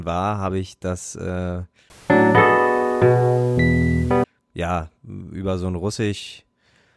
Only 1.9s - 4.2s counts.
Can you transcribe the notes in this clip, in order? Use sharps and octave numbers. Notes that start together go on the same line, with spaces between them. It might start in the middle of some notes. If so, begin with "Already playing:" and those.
A2 F#3 D4
B3 F#4 G#4 A4 D#5
B2
E2 B6
G3 B3